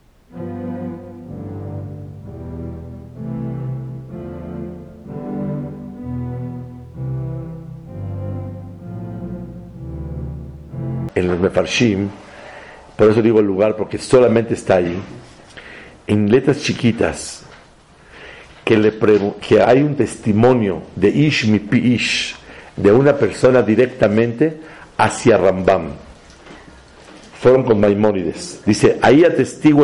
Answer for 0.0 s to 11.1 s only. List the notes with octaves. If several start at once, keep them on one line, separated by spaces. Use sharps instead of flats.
G2 F3 B3
A1 G2 D3
E2 B2 G3
C2 C3 E3 A3
E2 D3 F3 A3
E2 D3 G3 B3
E2 B2 B3
C2 C3 E3
G1 G2 F3 C4
B1 A2 F3
D2 C3 E3
F1 F2 C3 E3 A3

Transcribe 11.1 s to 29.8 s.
en los Mefarshim, por eso digo el lugar, porque solamente está ahí, en letras chiquitas, que, le que hay un testimonio de Ish mi Ish, de una persona directamente hacia Rambam. Fueron con Maimónides. Dice, ahí atestigo